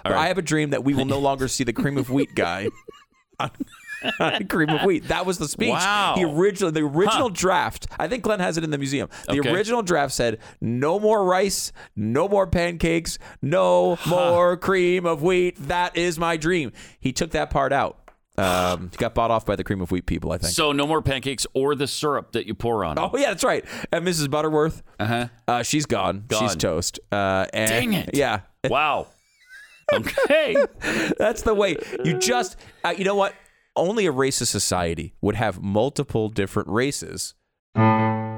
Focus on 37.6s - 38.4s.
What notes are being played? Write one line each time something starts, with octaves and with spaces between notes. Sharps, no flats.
A2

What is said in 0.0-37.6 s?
Right. I have a dream that we will no longer see the cream of wheat guy on, cream of wheat. That was the speech. Wow. The original, the original Huh. draft. I think Glenn has it in the museum. The Okay. original draft said, "No more rice, no more pancakes, no more cream of wheat. That is my dream." He took that part out. Um, he got bought off by the cream of wheat people. I think. So no more pancakes or the syrup that you pour on. 'em. Oh yeah, that's right. And Mrs. Butterworth, Uh-huh. uh, she's gone. She's Gone. toast. Uh, and, Dang it. Yeah, Wow. Okay. That's the way. You just, uh, you know what? Only a racist society would have multiple different races